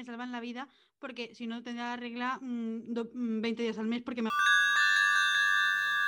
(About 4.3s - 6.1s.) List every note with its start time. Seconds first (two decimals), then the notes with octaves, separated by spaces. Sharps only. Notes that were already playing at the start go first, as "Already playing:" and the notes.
Already playing: D6 F#6
4.39 G6
4.46 G#6
4.76 D6 A6
4.80 F#6
4.89 A6
4.96 G#6
5.16 G6
5.35 G#6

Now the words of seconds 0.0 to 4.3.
salvan la vida porque si no tendría la regla mm, do- mm, 20 días al mes porque me